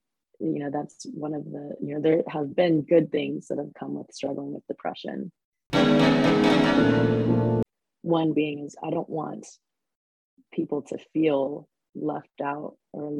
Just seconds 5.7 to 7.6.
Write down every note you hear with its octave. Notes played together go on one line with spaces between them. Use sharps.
F#2 D#3 G#3 B3
F2
E2 D#3 G#3 B3
F2
F#2
G#2
A#2 F3 A3 D4
A#2 F3 A3 D4